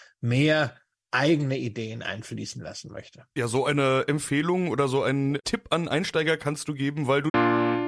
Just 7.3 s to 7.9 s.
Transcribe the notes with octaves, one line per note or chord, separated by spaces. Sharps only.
A#2 D4 F4